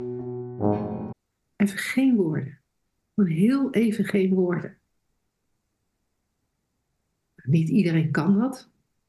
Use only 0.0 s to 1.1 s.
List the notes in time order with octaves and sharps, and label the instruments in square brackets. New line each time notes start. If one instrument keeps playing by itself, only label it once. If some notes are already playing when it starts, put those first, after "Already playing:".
Already playing: [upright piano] B2
B2
[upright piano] F1 [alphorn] G#2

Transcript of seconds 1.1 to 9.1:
Even geen woorden. Gewoon heel even geen woorden. Niet iedereen kan dat